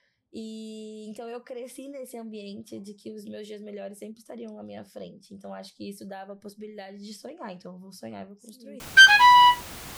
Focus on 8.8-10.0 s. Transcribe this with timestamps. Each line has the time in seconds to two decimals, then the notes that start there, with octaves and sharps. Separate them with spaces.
8.97 G6
9.08 G#5
9.19 B5